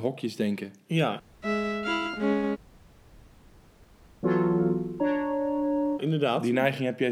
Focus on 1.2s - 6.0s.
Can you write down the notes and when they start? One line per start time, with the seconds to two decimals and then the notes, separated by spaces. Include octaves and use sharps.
1.44 G#3 E5
1.84 E4 F5
2.17 G#3 C#4
4.23 E3 F#3 B3 F4 F#4 A4
5.00 D4 C#5 A#5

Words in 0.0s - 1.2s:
hokjes denken? Ja,